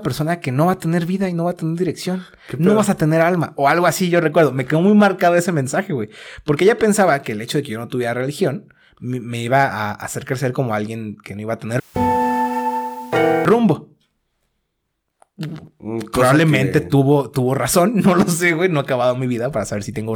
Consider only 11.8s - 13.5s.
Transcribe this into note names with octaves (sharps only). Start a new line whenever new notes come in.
B3 A5
E3 A#4 F#5 G5